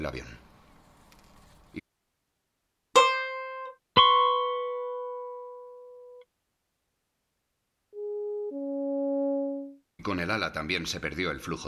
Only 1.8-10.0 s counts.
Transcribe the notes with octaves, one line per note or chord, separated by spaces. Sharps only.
C5
B4 C6 C#6
G#4
C#4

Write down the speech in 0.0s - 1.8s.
avión. Y